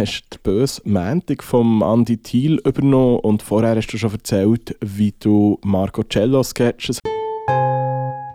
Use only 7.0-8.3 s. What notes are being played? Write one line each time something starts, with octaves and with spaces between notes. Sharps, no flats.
A4
C3 C5 G#5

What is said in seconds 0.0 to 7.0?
hast du den böse Montag vom Andy Thiel übernommen und vorher hast du schon erzählt, wie du Marco Cello Sketches